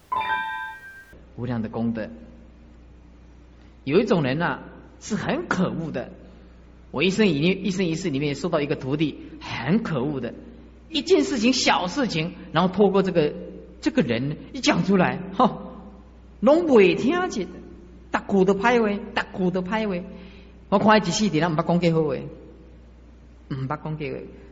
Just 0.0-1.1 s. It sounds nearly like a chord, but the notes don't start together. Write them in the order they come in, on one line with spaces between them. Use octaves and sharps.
B5 A5 D7 A#6 G6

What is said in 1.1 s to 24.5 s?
无量的功德。有一种人呢是很可恶的，我一生一一生一世里面收到一个徒弟，很可恶的，一件事情小事情，然后透过这个这个人一讲出来，哈，拢未听见，大鼓的拍位，大鼓的拍位，我看一世点，唔捌讲几好话，唔捌讲几话，